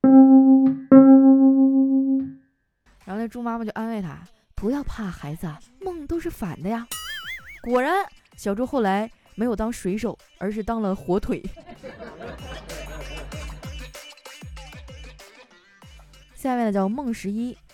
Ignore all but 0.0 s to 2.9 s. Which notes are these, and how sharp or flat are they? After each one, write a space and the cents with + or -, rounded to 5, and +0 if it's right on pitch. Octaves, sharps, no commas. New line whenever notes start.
C4 +30
C4 +45